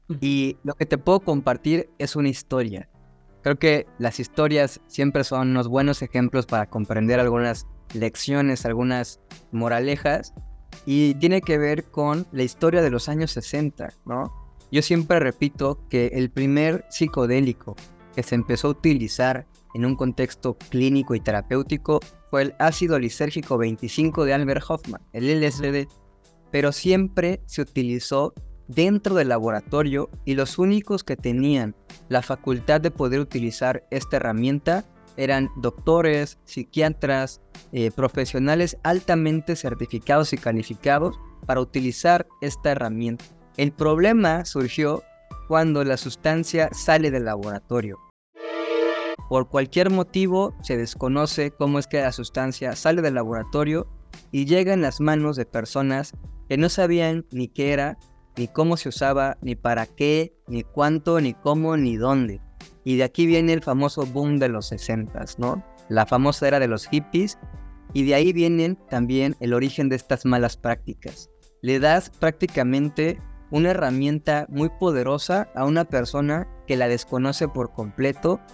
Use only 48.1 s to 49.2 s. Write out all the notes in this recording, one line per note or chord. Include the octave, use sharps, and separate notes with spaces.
E4 A4 A#4 D5 D#5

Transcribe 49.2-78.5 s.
Por cualquier motivo se desconoce cómo es que la sustancia sale del laboratorio y llega en las manos de personas que no sabían ni qué era ni cómo se usaba, ni para qué, ni cuánto, ni cómo, ni dónde. Y de aquí viene el famoso boom de los 60, ¿no? La famosa era de los hippies. Y de ahí viene también el origen de estas malas prácticas. Le das prácticamente una herramienta muy poderosa a una persona que la desconoce por completo